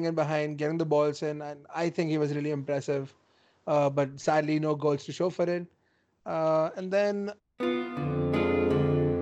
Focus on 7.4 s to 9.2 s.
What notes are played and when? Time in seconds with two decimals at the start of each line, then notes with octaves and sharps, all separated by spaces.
7.60 B3 F4
7.96 F2 D3
8.33 G#3 D4 F4
8.70 D3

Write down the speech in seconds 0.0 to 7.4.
in behind, getting the balls in, and I think he was really impressive. Uh, but sadly, no goals to show for it. Uh, and then